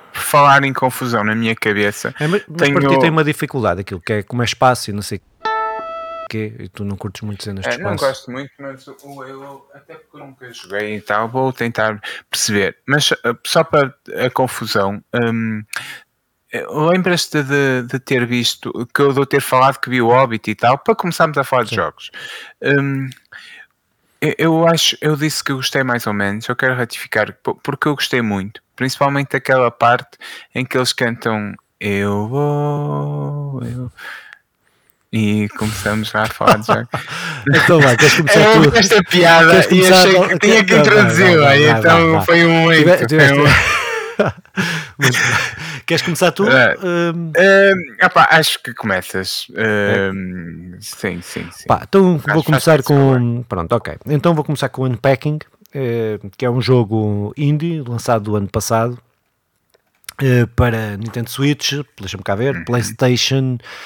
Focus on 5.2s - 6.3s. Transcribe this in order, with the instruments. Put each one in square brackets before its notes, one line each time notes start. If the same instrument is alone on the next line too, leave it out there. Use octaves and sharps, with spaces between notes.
[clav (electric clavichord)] A4 [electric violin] E5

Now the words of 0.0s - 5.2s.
por falar em confusão na minha cabeça. É, mas, tenho... para ti tem uma dificuldade, aquilo que é como é espaço e não sei o